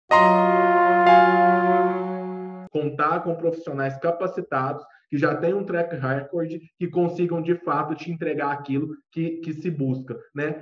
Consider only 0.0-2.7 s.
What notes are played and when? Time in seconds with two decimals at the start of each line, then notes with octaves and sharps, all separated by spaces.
0.11 F#3 F4 D#5 A#5 C6
1.07 F5 G#5